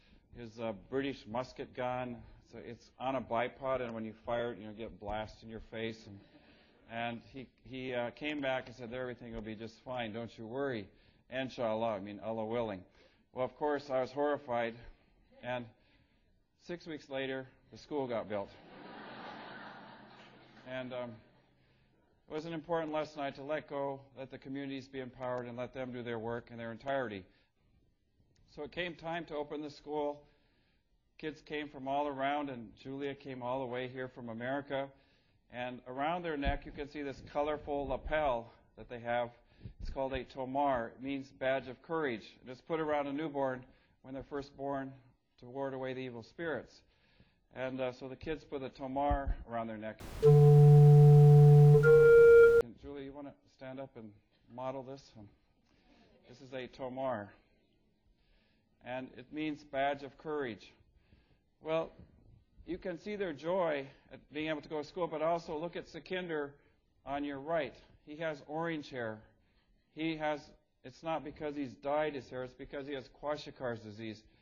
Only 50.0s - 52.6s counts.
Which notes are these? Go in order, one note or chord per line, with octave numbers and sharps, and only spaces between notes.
D3
A#4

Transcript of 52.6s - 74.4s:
And Julie, you want to stand up and model this? This is a tomar. And it means badge of courage. Well, you can see their joy at being able to go to school, but also look at Sekinder on your right. He has orange hair. He has, it's not because he's dyed his hair, it's because he has Kwashiorkor's disease.